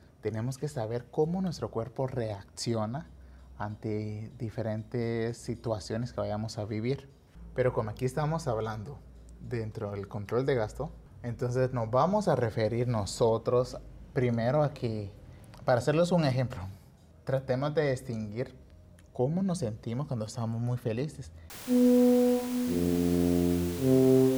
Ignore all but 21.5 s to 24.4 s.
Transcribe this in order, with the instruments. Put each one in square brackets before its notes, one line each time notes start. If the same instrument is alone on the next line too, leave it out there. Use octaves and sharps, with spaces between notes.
[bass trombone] B3
F2
C3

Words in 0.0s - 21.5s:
tenemos que saber cómo nuestro cuerpo reacciona ante diferentes situaciones que vayamos a vivir. Pero como aquí estamos hablando dentro del control de gasto, entonces nos vamos a referir nosotros primero a que, para hacerles un ejemplo, tratemos de distinguir cómo nos sentimos cuando estamos muy felices,